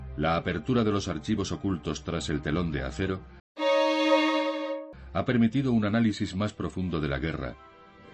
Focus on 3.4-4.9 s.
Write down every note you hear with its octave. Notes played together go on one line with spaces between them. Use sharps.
D#4 C#5